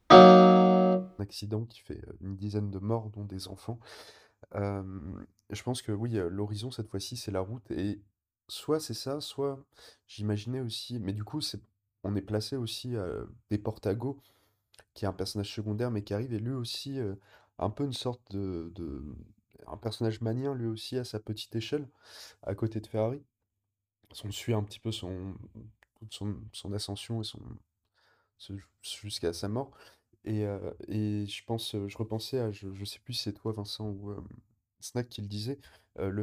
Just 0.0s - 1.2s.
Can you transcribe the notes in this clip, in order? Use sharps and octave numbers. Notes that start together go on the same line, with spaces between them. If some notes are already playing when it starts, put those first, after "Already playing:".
F#3 A#3 D#4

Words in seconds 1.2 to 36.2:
accident qui fait une dizaine de morts, dont des enfants. Je pense que oui, l'horizon cette fois-ci, c'est la route. Et soit c'est ça, soit j'imaginais aussi. Mais du coup, on est placé aussi à des Portago, qui est un personnage secondaire, mais qui arrive, et lui aussi, un peu une sorte de- un personnage manien, lui aussi, à sa petite échelle, à côté de Ferrari. On suit un petit peu son, toute son, son ascension et son, jusqu'à sa mort. Et, euh, et je pense, je repensais à, je, je sais plus si c'est toi, Vincent, ou euh, Snack qui le disait, euh, le